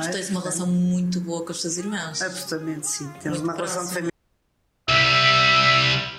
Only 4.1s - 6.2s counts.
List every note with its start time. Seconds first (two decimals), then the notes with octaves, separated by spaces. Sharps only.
4.89 C2 G3 E5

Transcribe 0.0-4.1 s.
mais. tens uma relação muito boa com os teus irmãos. Absolutamente, sim. Temos Muito uma relação de próxima.